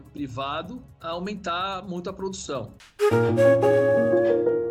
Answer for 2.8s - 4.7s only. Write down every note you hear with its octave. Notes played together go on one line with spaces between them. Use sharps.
G#4
A#2 A#4
A#2
C#5
C#4
G#4 C#5
C#4
A#3
F4
A#4
A#4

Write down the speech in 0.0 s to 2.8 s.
privado a aumentar muito a produção.